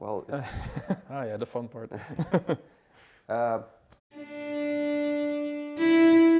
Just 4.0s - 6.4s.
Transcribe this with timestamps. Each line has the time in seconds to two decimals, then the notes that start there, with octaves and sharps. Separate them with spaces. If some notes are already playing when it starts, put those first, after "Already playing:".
4.16 D4
5.79 E4